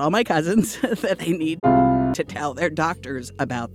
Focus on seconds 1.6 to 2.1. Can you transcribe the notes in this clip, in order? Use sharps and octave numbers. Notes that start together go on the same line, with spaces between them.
C2 C3 G#3 F4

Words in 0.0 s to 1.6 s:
all my cousins that they need